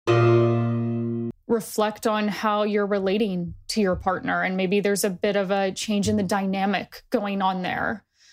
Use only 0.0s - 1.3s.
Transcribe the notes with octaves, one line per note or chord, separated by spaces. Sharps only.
A#2 F4 D#5 E5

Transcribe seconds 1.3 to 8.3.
reflect on how you're relating to your partner. And maybe there's a bit of a change in the dynamic going on there.